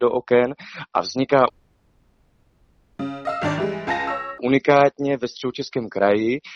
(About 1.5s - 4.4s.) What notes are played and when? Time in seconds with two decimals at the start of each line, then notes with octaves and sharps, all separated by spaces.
2.99 C#3
3.25 D#5 F5 E6
3.42 G#1 D#3 D4 D5
3.58 E3 G3 G#3
3.87 C#2 F4 G#5 A5 A#6
4.07 C#5 E6